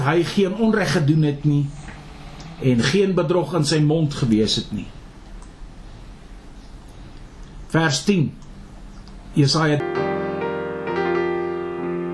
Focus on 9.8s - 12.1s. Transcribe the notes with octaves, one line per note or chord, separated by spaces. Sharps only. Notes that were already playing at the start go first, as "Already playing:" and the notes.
Already playing: F2 D#3 G3 F4 G4
F2 D#3 G3 G4
A#4
F2 F3 A#4
G4
F4
G4
F2 F3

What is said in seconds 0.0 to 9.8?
hy geen onreg gedoen het nie en geen bedrog in sy mond gewees het nie. Vers 10 Jesaja